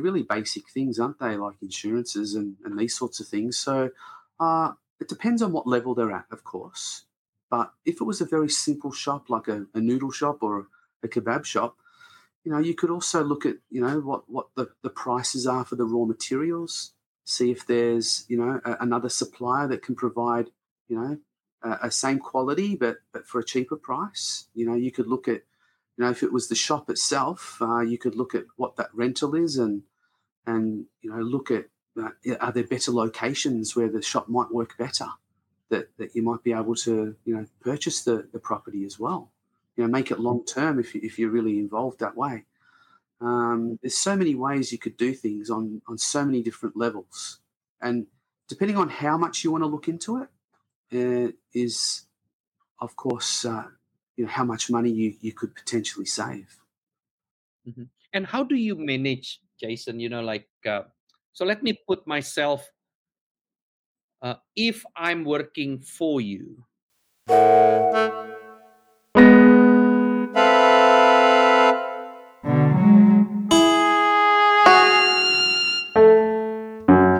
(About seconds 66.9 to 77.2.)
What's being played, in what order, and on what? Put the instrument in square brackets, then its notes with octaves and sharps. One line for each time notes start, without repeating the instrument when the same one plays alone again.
[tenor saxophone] A2 [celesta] A#4 E5 [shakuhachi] F#5
[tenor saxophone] A3
[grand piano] G#3 B3 A#6
[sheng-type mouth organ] C4 A4 B4 E5 F5 B5
[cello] B2 D3
F#3 G#3
[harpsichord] E4 [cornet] G#4
[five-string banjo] F#4 [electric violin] F6
[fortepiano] A3
F#2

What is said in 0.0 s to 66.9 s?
really basic things, aren't they? Like insurances and, and these sorts of things. So uh, it depends on what level they're at, of course. But if it was a very simple shop, like a, a noodle shop or a kebab shop, you know, you could also look at, you know, what, what the, the prices are for the raw materials, see if there's, you know, a, another supplier that can provide, you know, a, a, same quality but, but for a cheaper price. You know, you could look at, you know, if it was the shop itself, uh, you could look at what that rental is and, and, you know, look at, uh, are there better locations where the shop might work better that, that you might be able to, you know, purchase the, the property as well you know, make it long term if, if you're really involved that way. Um, there's so many ways you could do things on, on so many different levels. And depending on how much you want to look into it, uh, is of course, uh, you know, how much money you, you could potentially save. Mm-hmm. And how do you manage, Jason? You know, like, uh, so let me put myself, uh, if I'm working for you,